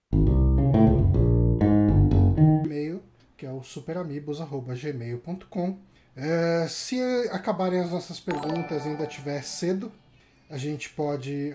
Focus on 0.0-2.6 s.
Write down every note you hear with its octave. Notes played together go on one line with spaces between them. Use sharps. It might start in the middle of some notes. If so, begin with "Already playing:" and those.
G#1
C2
C#3
A2
C#2
F#1
A#1
G#2
G1
F#1
D#3